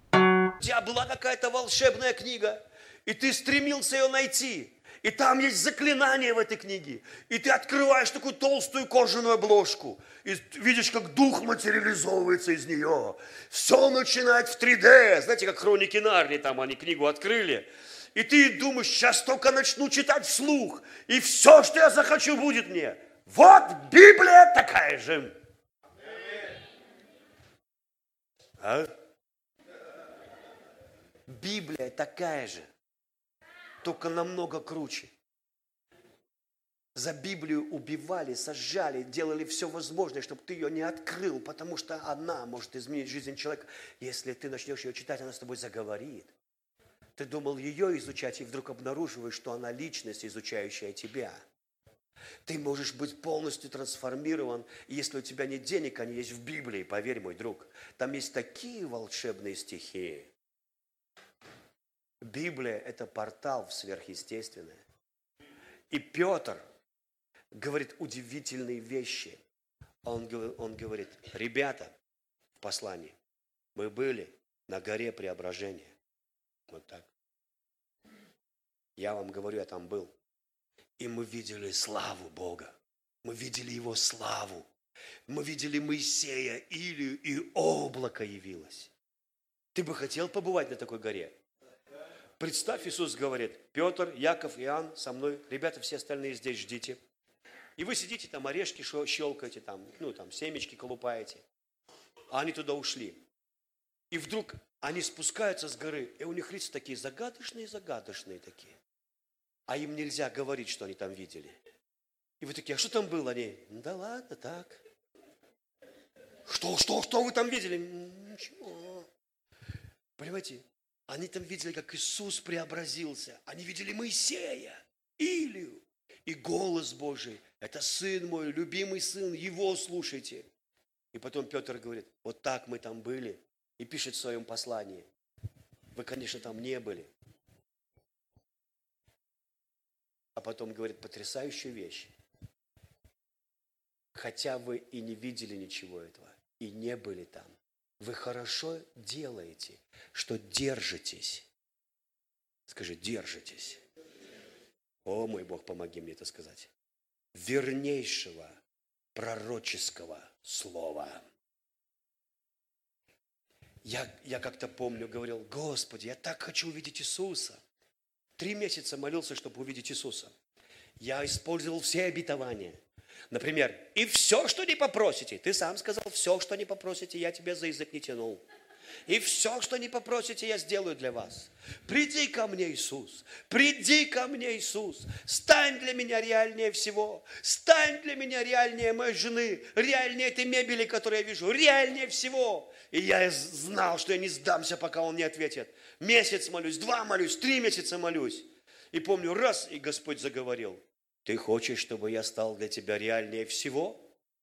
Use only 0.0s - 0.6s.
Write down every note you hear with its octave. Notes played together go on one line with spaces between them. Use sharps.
F#3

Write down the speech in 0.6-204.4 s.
тебя была какая-то волшебная книга, и ты стремился ее найти, и там есть заклинание в этой книге, и ты открываешь такую толстую кожаную обложку, и видишь, как дух материализовывается из нее. Все начинает в 3D. Знаете, как хроники Нарнии, там они книгу открыли, и ты думаешь, сейчас только начну читать вслух, и все, что я захочу, будет мне. Вот Библия такая же. А? Библия такая же, только намного круче. За Библию убивали, сожжали, делали все возможное, чтобы ты ее не открыл, потому что она может изменить жизнь человека. Если ты начнешь ее читать, она с тобой заговорит. Ты думал ее изучать, и вдруг обнаруживаешь, что она личность, изучающая тебя. Ты можешь быть полностью трансформирован, и если у тебя нет денег, они есть в Библии, поверь, мой друг. Там есть такие волшебные стихи. Библия– это портал в сверхъестественное. И Петр говорит удивительные вещи. Он, он говорит, ребята, в послании, мы были на горе преображения. Вот так. Я вам говорю, я там был. И мы видели славу Бога. Мы видели Его славу. Мы видели Моисея, Илию, и облако явилось. Ты бы хотел побывать на такой горе? Представь, Иисус говорит, Петр, Яков, Иоанн со мной, ребята, все остальные здесь ждите. И вы сидите там, орешки щелкаете, там, ну, там, семечки колупаете. А они туда ушли. И вдруг они спускаются с горы, и у них лица такие загадочные-загадочные такие. А им нельзя говорить, что они там видели. И вы такие, а что там было? Они, да ладно, так. Что, что, что вы там видели? Ничего. Понимаете, они там видели, как Иисус преобразился. Они видели Моисея, Илию. И голос Божий, это Сын мой, любимый Сын, Его слушайте. И потом Петр говорит, вот так мы там были. И пишет в своем послании. Вы, конечно, там не были. А потом говорит потрясающую вещь. Хотя вы и не видели ничего этого, и не были там, вы хорошо делаете, что держитесь. Скажи, держитесь. О, мой Бог, помоги мне это сказать. Вернейшего пророческого слова. Я, я как-то помню, говорил, Господи, я так хочу увидеть Иисуса. Три месяца молился, чтобы увидеть Иисуса. Я использовал все обетования. Например, и все, что не попросите. Ты сам сказал, все, что не попросите, я тебе за язык не тянул. И все, что не попросите, я сделаю для вас. Приди ко мне, Иисус. Приди ко мне, Иисус. Стань для меня реальнее всего. Стань для меня реальнее моей жены. Реальнее этой мебели, которую я вижу. Реальнее всего. И я знал, что я не сдамся, пока он не ответит. Месяц молюсь, два молюсь, три месяца молюсь. И помню, раз, и Господь заговорил. Ты хочешь, чтобы я стал для тебя реальнее всего?